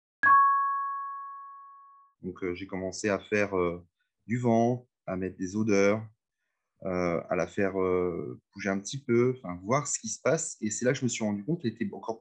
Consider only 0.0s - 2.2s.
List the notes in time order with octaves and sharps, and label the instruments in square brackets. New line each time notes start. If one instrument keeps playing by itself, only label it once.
[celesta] C#6 G#6